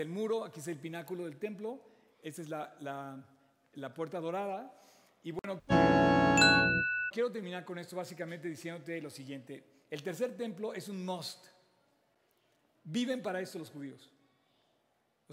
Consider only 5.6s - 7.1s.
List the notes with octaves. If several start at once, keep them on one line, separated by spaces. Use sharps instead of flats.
B1 F2 D3 E3 A3 C#4 C#5
F#6 E7